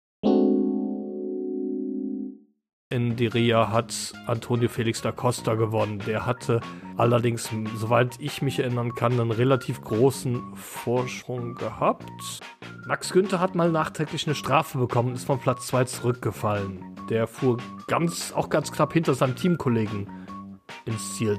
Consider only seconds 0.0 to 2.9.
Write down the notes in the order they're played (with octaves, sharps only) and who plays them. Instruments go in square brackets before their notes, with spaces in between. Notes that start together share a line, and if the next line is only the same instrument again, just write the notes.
[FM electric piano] G#3 A3 C4 D4 F#4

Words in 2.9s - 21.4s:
in Diria hat Antonio Felix da Costa gewonnen. Der hatte allerdings, soweit ich mich erinnern kann, einen relativ großen Vorsprung gehabt. Max Günther hat mal nachträglich eine Strafe bekommen und ist von Platz 2 zurückgefallen. Der fuhr ganz, auch ganz knapp hinter seinem Teamkollegen ins Ziel.